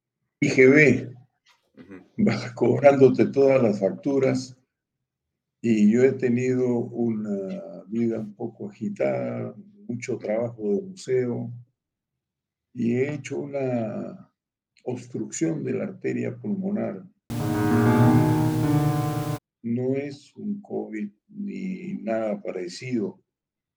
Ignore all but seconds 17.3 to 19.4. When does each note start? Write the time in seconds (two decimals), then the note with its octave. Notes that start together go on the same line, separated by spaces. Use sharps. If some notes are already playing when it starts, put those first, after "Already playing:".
Already playing: A#2 D3
17.40 G#2
17.54 G#2
17.71 A#2
17.86 B2
18.01 D#3
18.63 D3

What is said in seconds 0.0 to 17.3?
IGB, vas cobrándote todas las facturas. Y yo he tenido una vida un poco agitada, mucho trabajo de museo. Y he hecho una obstrucción de la arteria pulmonar.